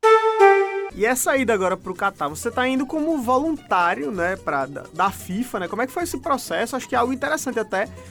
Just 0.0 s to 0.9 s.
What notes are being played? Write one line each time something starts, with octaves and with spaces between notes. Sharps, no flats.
A4
G4